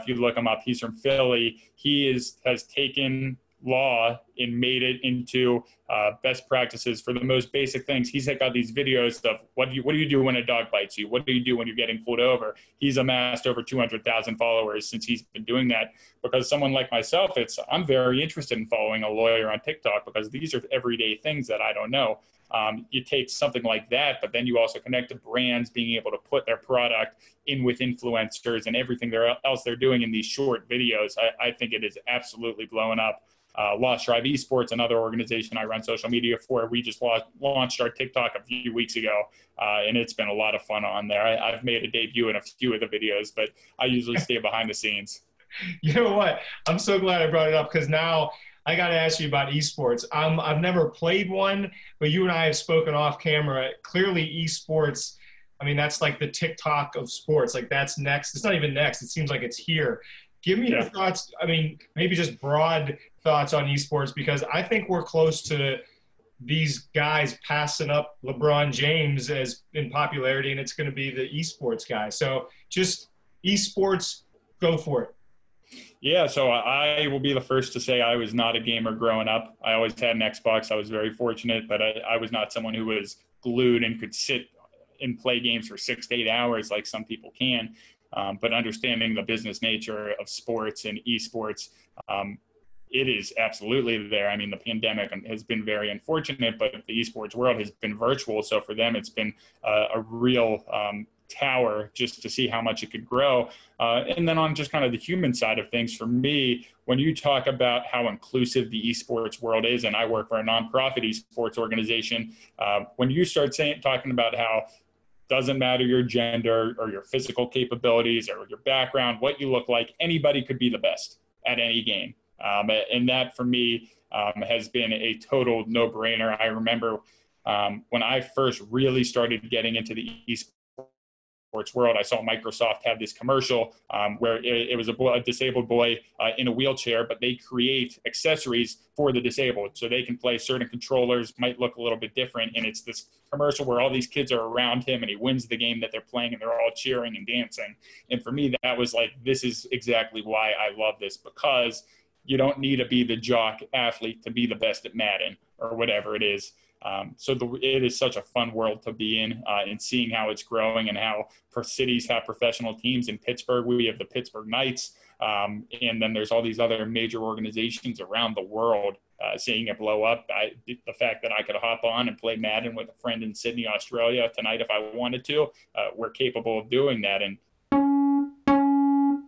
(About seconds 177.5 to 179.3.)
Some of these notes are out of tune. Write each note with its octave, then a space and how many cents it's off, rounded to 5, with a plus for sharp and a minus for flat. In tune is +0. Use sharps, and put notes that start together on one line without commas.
C#4 +20
C#4 +15